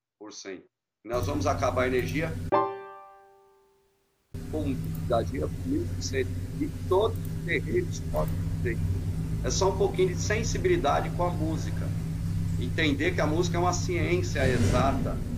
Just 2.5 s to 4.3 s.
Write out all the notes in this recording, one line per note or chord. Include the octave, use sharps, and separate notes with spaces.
G4 D5 A5 C6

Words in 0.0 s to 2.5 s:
por cento. Nós vamos acabar a energia